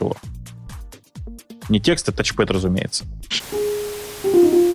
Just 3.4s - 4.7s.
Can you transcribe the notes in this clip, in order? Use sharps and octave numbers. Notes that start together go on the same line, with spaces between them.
G#4
G4
F4
D#4
F4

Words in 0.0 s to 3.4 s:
его. Не текст, а тачпэд, разумеется.